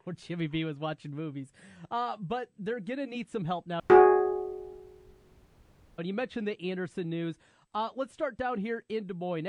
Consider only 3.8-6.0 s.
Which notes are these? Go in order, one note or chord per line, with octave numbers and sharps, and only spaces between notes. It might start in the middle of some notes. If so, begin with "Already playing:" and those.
F#4 G#4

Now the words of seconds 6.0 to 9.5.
And you mentioned the Anderson news. Uh, let's start down here in Des Moines.